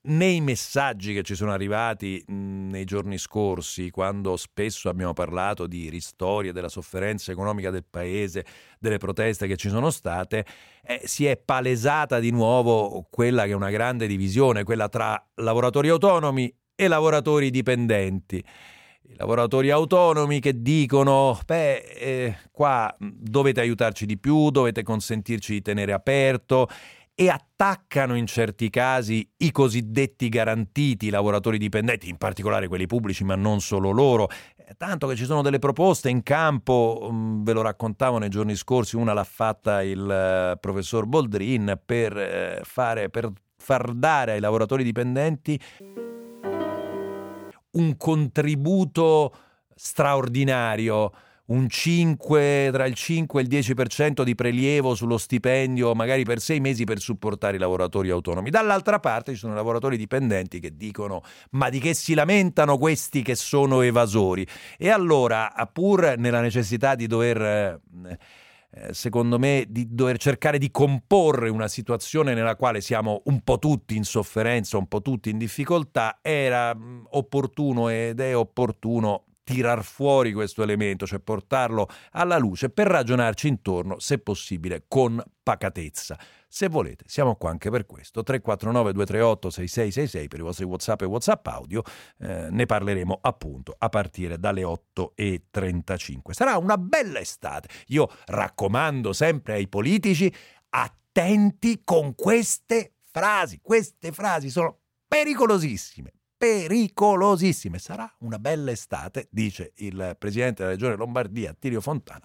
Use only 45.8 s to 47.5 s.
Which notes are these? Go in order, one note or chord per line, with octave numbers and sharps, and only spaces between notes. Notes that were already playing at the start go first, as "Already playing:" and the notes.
Already playing: G3
A#3
G2 G4
E4
D#4
E4
G3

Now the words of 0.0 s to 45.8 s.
Nei messaggi che ci sono arrivati mh, nei giorni scorsi, quando spesso abbiamo parlato di ristorie, della sofferenza economica del paese, delle proteste che ci sono state, eh, si è palesata di nuovo quella che è una grande divisione, quella tra lavoratori autonomi e lavoratori dipendenti i lavoratori autonomi che dicono, beh, eh, qua dovete aiutarci di più, dovete consentirci di tenere aperto e attaccano in certi casi i cosiddetti garantiti, i lavoratori dipendenti, in particolare quelli pubblici, ma non solo loro. Eh, tanto che ci sono delle proposte in campo, ve lo raccontavo nei giorni scorsi, una l'ha fatta il uh, professor Boldrin per, uh, fare, per far dare ai lavoratori dipendenti